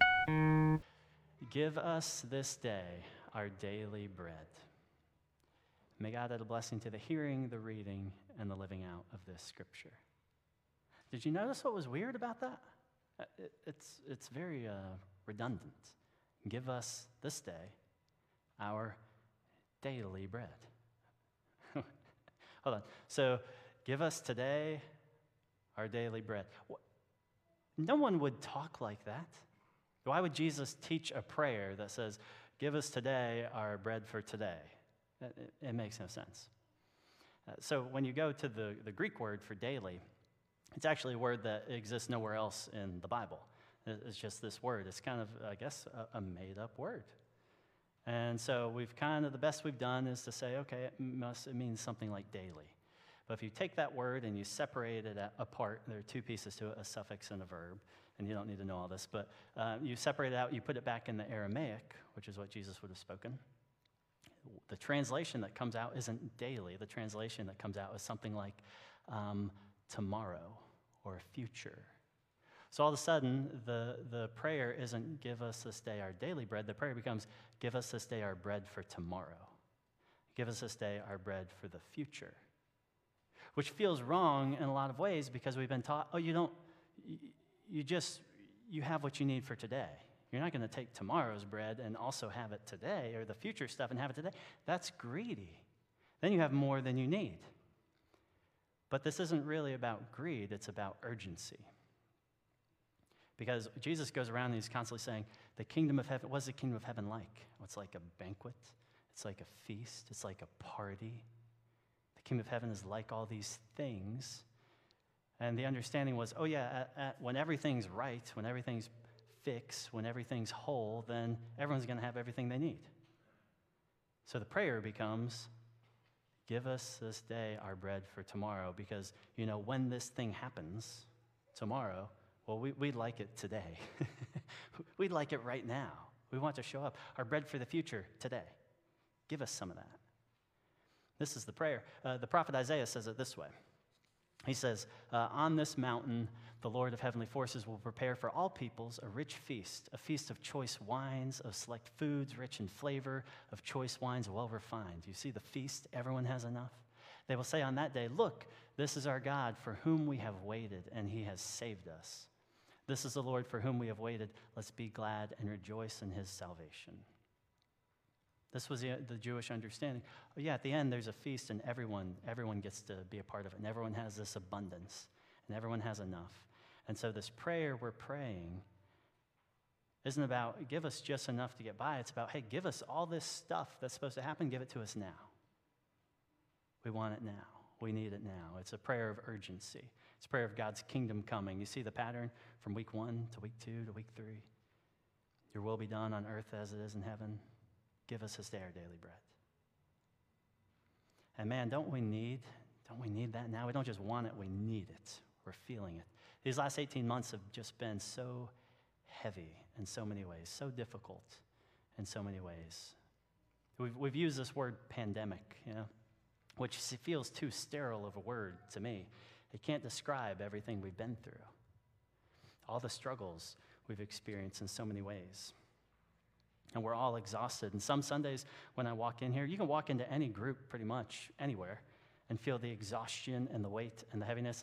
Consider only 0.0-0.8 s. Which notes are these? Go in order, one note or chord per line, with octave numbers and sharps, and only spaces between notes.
F#5
D#3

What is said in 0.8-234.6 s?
Give us this day our daily bread. May God add a blessing to the hearing, the reading, and the living out of this scripture. Did you notice what was weird about that? Uh, it's, it's very uh, redundant. Give us this day our daily bread. Hold on. So, give us today our daily bread. No one would talk like that. Why would Jesus teach a prayer that says, Give us today our bread for today? It, it makes no sense. Uh, so, when you go to the, the Greek word for daily, it's actually a word that exists nowhere else in the Bible. It's just this word. It's kind of, I guess, a, a made up word. And so we've kind of, the best we've done is to say, okay, it, must, it means something like daily. But if you take that word and you separate it apart, there are two pieces to it a suffix and a verb, and you don't need to know all this, but uh, you separate it out, you put it back in the Aramaic, which is what Jesus would have spoken. The translation that comes out isn't daily. The translation that comes out is something like um, tomorrow or future. So all of a sudden, the, the prayer isn't give us this day our daily bread. The prayer becomes give us this day our bread for tomorrow. Give us this day our bread for the future. Which feels wrong in a lot of ways because we've been taught, oh, you don't, you just, you have what you need for today. You're not going to take tomorrow's bread and also have it today or the future stuff and have it today. That's greedy. Then you have more than you need. But this isn't really about greed, it's about urgency. Because Jesus goes around and he's constantly saying, The kingdom of heaven, what's the kingdom of heaven like? It's like a banquet, it's like a feast, it's like a party. Kingdom of heaven is like all these things. And the understanding was, oh, yeah, at, at, when everything's right, when everything's fixed, when everything's whole, then everyone's going to have everything they need. So the prayer becomes, Give us this day our bread for tomorrow because, you know, when this thing happens tomorrow, well, we, we'd like it today. we'd like it right now. We want to show up. Our bread for the future today. Give us some of that. This is the prayer. Uh, the prophet Isaiah says it this way He says, uh, On this mountain, the Lord of heavenly forces will prepare for all peoples a rich feast, a feast of choice wines, of select foods rich in flavor, of choice wines well refined. You see the feast? Everyone has enough. They will say on that day, Look, this is our God for whom we have waited, and he has saved us. This is the Lord for whom we have waited. Let's be glad and rejoice in his salvation. This was the, the Jewish understanding. Oh, yeah, at the end, there's a feast, and everyone, everyone gets to be a part of it, and everyone has this abundance, and everyone has enough. And so, this prayer we're praying isn't about give us just enough to get by. It's about, hey, give us all this stuff that's supposed to happen, give it to us now. We want it now. We need it now. It's a prayer of urgency. It's a prayer of God's kingdom coming. You see the pattern from week one to week two to week three. Your will be done on earth as it is in heaven. Give us this day our daily bread. And man, don't we need, don't we need that now? We don't just want it, we need it. We're feeling it. These last 18 months have just been so heavy in so many ways, so difficult in so many ways. We've, we've used this word pandemic, you know, which feels too sterile of a word to me. It can't describe everything we've been through, all the struggles we've experienced in so many ways and we're all exhausted. And some Sundays when I walk in here, you can walk into any group pretty much anywhere and feel the exhaustion and the weight and the heaviness.